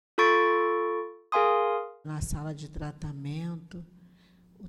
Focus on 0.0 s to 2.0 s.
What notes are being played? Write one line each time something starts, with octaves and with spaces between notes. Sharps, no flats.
F4 A4 B5 C#6 A6 D7
G#4 A#4 F5 G#5 C6 D#6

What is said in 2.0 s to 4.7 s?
na sala de tratamento, o